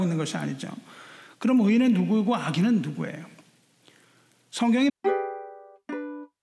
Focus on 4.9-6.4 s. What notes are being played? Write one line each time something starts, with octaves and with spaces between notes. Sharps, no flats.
G4 G#4 B4 D5
D4 B4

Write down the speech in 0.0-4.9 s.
있는 것이 아니죠. 그럼 의인은 누구고 악인은 누구예요? 성경이